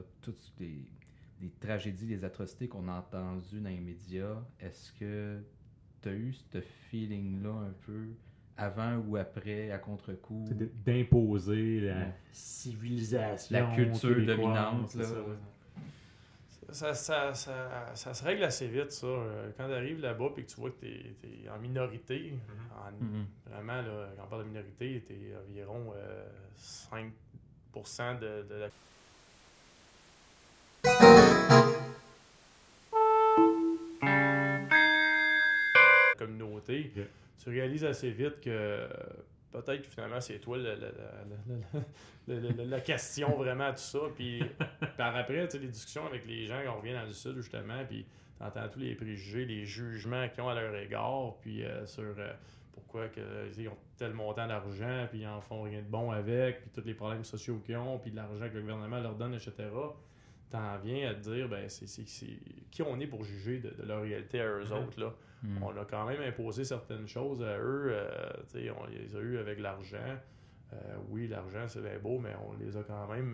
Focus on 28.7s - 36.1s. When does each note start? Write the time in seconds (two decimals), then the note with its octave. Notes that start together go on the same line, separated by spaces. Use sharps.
30.84 B4 F#5 D#6
31.00 A1 D#2 F#3 C4 A#4 D#6
31.16 F#2 B2 F#4 G#4 A4
31.30 E4
31.49 C3 A#3 E4 F4 G#4
32.94 A4
33.37 E4
34.02 C#3 G3
34.71 D#4 G6 G#6 C7
35.75 B4 C5 D5 D7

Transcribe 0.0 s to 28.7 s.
toutes les, tragédies, les atrocités qu'on a entendues dans les médias, est-ce que tu as eu ce feeling-là un peu avant ou après, à contre-coup? D'imposer la civilisation. La culture dominante, là. ça, ouais. Ça, ça, ça, ça se règle assez vite, ça. Euh, Quand tu arrives là-bas et que tu vois que tu es, en minorité, en- Mhm. vraiment, là, quand on parle de minorité, tu es environ euh, 5% de, de la